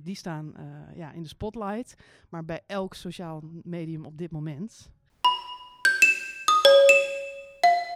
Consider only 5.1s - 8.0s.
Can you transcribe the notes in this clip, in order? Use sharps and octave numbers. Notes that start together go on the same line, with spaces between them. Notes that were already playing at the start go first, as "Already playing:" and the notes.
B5
G6
E7
D#6
C#5
E7
F5